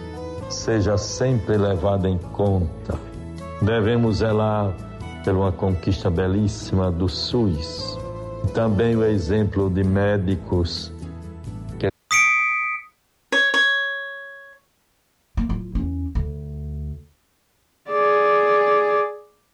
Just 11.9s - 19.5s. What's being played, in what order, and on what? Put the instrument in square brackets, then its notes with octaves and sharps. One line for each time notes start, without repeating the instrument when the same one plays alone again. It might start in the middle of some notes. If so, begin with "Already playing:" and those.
[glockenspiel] D#6 B6 C#7 D7
[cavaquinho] C#5
C#5
[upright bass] A#3
D1 F4
E2 C#4
D2
[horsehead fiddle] G#4 D5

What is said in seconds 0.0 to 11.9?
seja sempre levada em conta. Devemos zelar uma conquista belíssima do SUS. Também o exemplo de médicos que